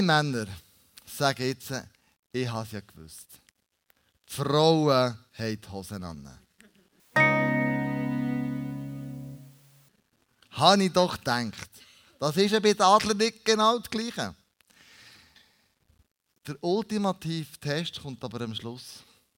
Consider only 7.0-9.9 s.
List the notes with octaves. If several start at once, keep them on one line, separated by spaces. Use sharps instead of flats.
C#2 B3 D#4 A#6 C#7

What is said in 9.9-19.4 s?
Habe ich doch gedacht. Das ist ja bei den Adler nicht genau das Gleiche. Der ultimative Test kommt aber am Schluss.